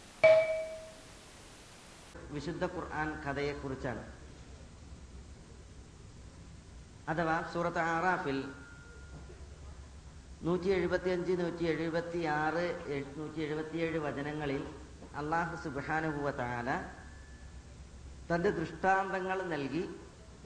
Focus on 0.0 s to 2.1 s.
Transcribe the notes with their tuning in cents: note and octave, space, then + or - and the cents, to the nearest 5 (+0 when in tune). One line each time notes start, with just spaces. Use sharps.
D#5 +45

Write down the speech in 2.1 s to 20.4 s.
വിശുദ്ധ ഖുർആൻ കഥയെക്കുറിച്ചാണ്. അഥവാ സൂറത്ത് ആറാഫിൽ നൂറ്റി എഴുപത്തി അഞ്ച് നൂറ്റി എഴുപത്തി ആറ് നൂറ്റി എഴുപത്തിയേഴ് വചനങ്ങളിൽ അള്ളാഹു സുബാനുഭവ തന്റെ ദൃഷ്ടാന്തങ്ങൾ നൽകി